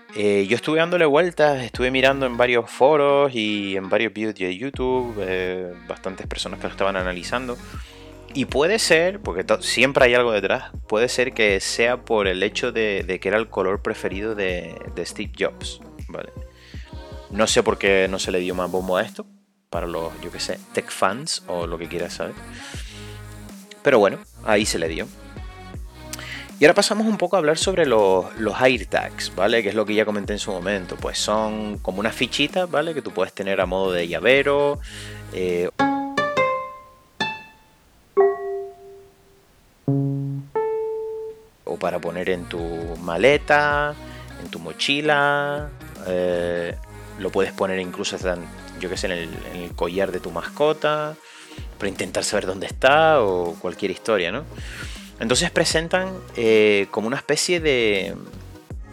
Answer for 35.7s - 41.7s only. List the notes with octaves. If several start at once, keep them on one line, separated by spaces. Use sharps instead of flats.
C#4
D5
C5
A5
G4 F5
C#3
A4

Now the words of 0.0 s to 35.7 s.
Eh, yo estuve dándole vueltas, estuve mirando en varios foros y en varios vídeos de YouTube, eh, bastantes personas que lo estaban analizando. Y puede ser, porque siempre hay algo detrás, puede ser que sea por el hecho de, que era el color preferido de, Steve Jobs, ¿vale? No sé por qué no se le dio más bombo a esto, para los, yo que sé, tech fans o lo que quieras saber. Pero bueno, ahí se le dio. Y ahora pasamos un poco a hablar sobre los, los AirTags, ¿vale? Que es lo que ya comenté en su momento. Pues son como unas fichitas, ¿vale? Que tú puedes tener a modo de llavero eh,